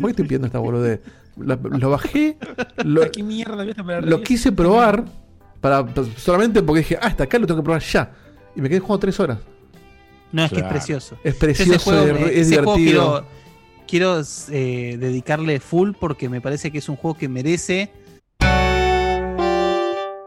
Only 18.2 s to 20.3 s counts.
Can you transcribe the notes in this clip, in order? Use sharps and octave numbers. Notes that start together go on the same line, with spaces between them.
C2 F#3 A4 F#5
F4 G4 D5